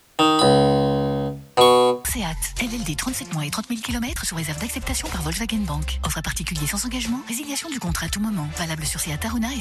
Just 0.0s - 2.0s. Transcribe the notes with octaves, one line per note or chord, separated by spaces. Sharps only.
D#3
C#2 B5
B2 C#6